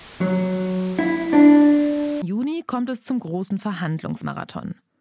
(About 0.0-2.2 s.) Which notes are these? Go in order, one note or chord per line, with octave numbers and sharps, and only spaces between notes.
F#3
E4
D4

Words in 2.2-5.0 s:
Juni kommt es zum großen Verhandlungsmarathon.